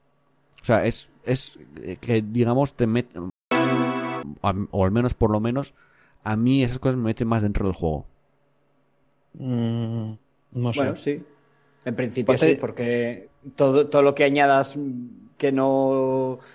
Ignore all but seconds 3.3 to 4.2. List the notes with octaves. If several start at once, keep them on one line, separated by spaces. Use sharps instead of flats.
C3 B3 E4 C#6 E7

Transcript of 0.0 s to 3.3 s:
O sea, es, es eh, que, digamos, te met,